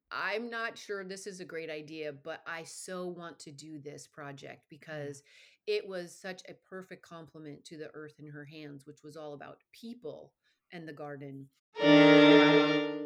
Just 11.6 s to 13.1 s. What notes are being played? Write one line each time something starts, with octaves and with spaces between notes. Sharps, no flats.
D#3 D4 A4 A#4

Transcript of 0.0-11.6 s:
I'm not sure this is a great idea, but I so want to do this project mm-hmm. because it was such a perfect complement to The Earth in Her Hands, which was all about people and the garden.